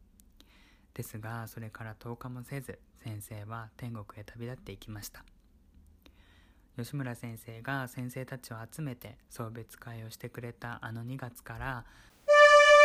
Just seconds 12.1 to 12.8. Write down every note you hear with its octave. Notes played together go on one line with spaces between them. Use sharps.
D5